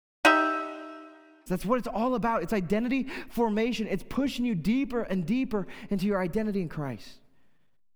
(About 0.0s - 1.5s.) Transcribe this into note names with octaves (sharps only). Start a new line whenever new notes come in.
D#4 G4 E5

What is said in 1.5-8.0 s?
That's what it's all about. It's identity formation, it's pushing you deeper and deeper into your identity in Christ.